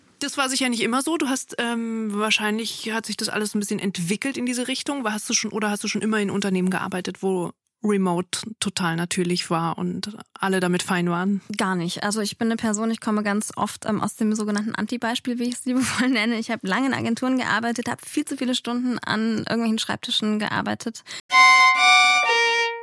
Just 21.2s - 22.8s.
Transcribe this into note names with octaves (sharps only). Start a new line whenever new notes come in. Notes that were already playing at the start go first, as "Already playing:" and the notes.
F#5 C6
F#5 D6
A#4